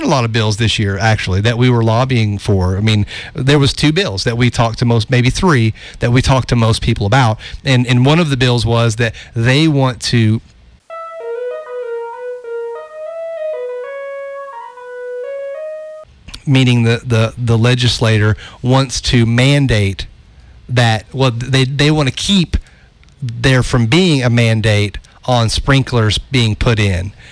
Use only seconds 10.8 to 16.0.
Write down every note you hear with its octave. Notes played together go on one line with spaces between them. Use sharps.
E5
A#4
B4
D#5
B4
A#4
B4
A#4
D#5
D#5
E5
D#5
B4
B4
C#5
A#4
B4
B4
C#5
C#5
D#5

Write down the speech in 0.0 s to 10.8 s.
a lot of bills this year actually that we were lobbying for. I mean, there was two bills that we talked to most, maybe three that we talked to most people about, and and one of the bills was that they want to